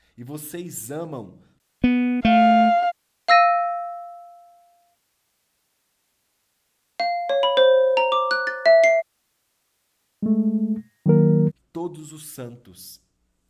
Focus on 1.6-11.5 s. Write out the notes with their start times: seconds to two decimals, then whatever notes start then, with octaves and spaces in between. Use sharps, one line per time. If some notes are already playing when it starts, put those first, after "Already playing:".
1.84 B3
2.25 A3 F5
3.28 F5 E6 A#6 D#7
7.00 F5
7.29 C#5
7.43 B5
7.57 C5
7.97 A#5
8.12 D6
8.31 F#6
8.47 A6
8.66 E5
8.84 C7
10.23 G#3 A3
11.06 D#3 F#3 A#3 A#4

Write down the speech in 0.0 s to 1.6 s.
e vocês amam